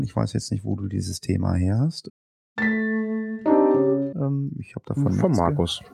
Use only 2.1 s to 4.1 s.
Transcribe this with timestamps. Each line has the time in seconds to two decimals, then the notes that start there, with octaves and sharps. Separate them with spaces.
2.58 A3 A6 B6
3.46 C4 D4 D#4 G4
3.74 C#3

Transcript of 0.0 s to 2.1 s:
Ich weiß jetzt nicht, wo du dieses Thema her hast.